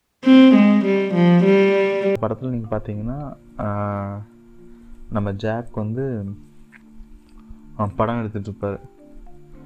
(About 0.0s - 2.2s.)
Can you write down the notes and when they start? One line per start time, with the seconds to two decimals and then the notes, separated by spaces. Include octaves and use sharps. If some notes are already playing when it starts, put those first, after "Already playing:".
0.24 C4
0.55 G#3
0.85 G3
1.14 F3
1.44 G3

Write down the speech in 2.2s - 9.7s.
படத்தில் நீங்கள் பார்த்தீங்கன்னா நம்ம ஜாக் வந்து படம் எடுத்துகிட்ருப்பார்